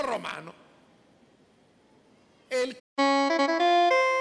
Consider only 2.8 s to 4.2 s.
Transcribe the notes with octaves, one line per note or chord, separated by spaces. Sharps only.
C#4
E4
C#4
E4
F4
C5